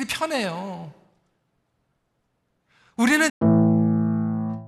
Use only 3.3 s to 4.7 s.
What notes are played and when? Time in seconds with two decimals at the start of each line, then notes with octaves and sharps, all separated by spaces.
3.41 A2 E3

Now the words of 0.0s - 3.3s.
편해요. 우리는